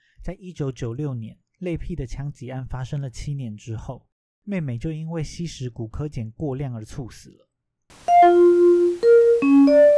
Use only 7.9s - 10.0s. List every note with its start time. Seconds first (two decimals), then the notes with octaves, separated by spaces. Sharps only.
8.08 F5
8.22 F4
9.03 A#4
9.42 C#4
9.67 D5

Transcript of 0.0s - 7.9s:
在一九九六年，泪屁的枪击案发生了七年之后，妹妹就因为吸食骨科碱过量而猝死了。